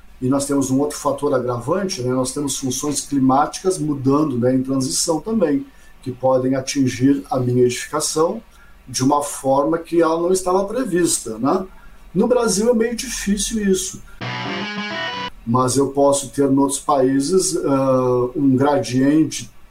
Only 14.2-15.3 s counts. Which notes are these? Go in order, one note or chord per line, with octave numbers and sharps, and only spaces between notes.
B1 B2
G2 F3
G#3
G#3
E4 F#4
F#2 B4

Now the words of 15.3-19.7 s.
mas eu posso ter em outros países uh, um gradiente